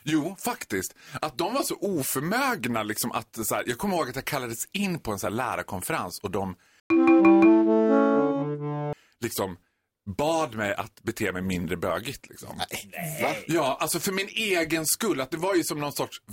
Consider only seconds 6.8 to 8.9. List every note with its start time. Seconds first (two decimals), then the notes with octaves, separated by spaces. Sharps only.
6.90 E4
6.96 C4
7.07 E4
7.19 G3
7.25 E4
7.42 A3 E4
7.65 A3
7.89 C#4
8.12 D3
8.34 D3
8.57 D3